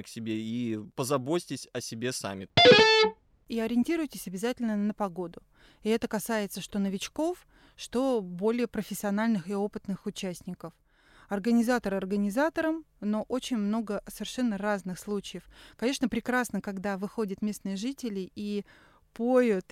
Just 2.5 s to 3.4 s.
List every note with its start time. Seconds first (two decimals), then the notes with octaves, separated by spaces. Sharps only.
2.58 F5
2.65 B4
2.72 G#4
2.79 A4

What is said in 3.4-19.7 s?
И ориентируйтесь обязательно на погоду. И это касается что новичков, что более профессиональных и опытных участников. Организатор организатором, но очень много совершенно разных случаев. Конечно, прекрасно, когда выходят местные жители и поют